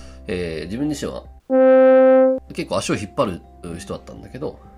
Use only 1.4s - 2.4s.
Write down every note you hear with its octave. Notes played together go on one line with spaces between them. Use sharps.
C4